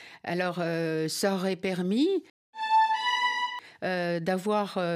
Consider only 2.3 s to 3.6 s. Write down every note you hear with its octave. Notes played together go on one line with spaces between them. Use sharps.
A5
B5